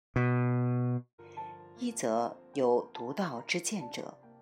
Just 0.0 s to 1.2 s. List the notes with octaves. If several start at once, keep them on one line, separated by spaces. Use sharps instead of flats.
B2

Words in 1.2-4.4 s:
一则有独到之见者，